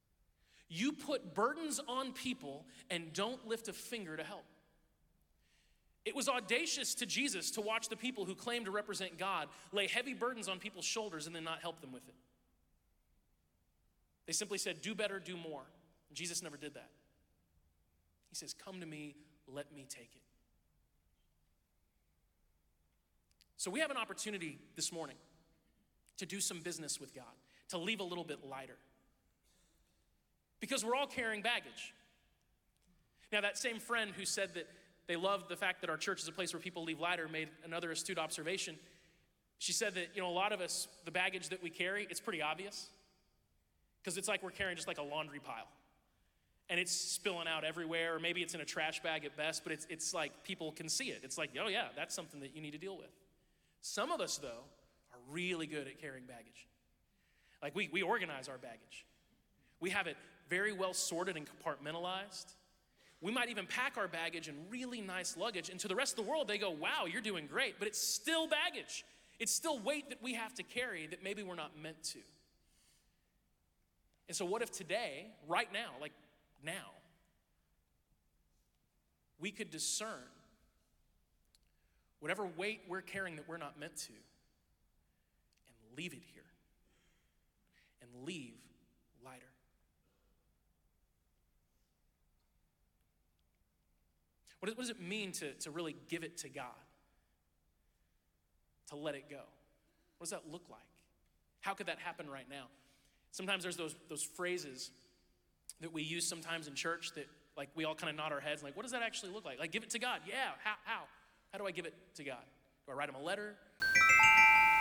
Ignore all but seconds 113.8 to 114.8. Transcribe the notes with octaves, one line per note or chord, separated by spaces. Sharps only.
G6
B6 D7
E6
C7 E7
A5 D7 F7
A5 B6 D7
A5